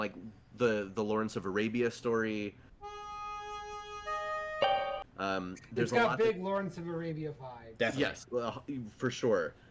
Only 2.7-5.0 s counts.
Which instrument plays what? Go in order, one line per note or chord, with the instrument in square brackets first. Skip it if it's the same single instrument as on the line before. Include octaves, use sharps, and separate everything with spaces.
[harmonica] G#4 G#5
[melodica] D#5
[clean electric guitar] C#5 D5 G5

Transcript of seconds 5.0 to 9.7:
Um, there's it's a got lot that- big Lawrence of Arabia vibes. Definitely. Yes, well, for sure.